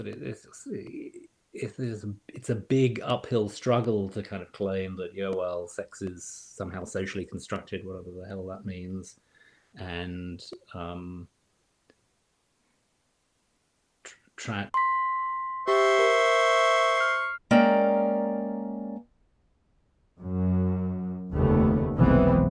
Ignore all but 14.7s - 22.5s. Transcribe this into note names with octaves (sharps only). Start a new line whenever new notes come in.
C6 B6
G4 C5 E5 C#6
A#4
F6 C7
G#3 A#3 C#4 A#4 D5 G5
F#2
F1 D#2 C#3 A3 B3
F1 B1 E3 G#3 B3 C4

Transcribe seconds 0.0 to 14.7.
that it's, it's, it's a big uphill struggle to kind of claim that, yeah, well, sex is somehow socially constructed, whatever the hell that means. And, um, tra-